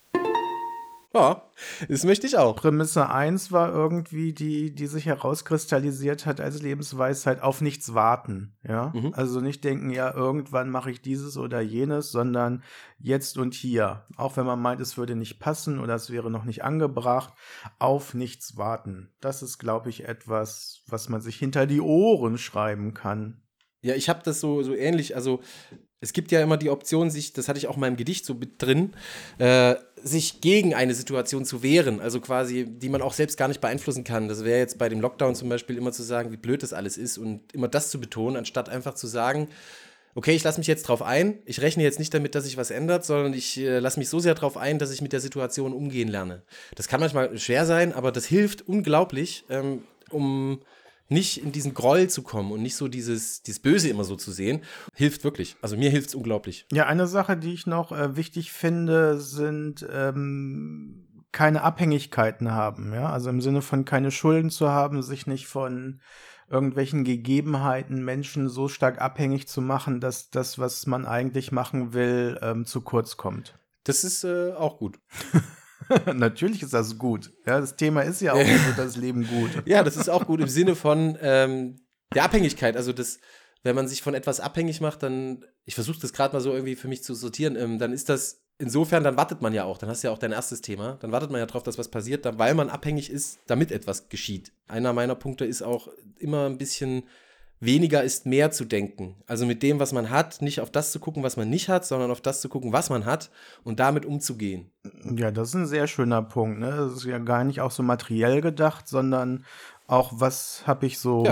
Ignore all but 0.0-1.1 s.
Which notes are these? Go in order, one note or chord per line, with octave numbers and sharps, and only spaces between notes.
F4
A4
A#5